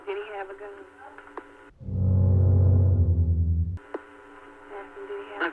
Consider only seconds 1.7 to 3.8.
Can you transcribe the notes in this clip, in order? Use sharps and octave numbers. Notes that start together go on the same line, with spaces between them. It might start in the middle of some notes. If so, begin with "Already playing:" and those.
F#1 B1
E2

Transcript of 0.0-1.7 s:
Did he have a gun?